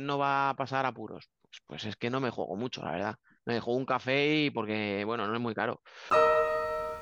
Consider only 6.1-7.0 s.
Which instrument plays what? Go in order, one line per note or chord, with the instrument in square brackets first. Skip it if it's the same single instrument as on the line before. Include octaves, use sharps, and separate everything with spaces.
[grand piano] A#4 D#5 D#6 E6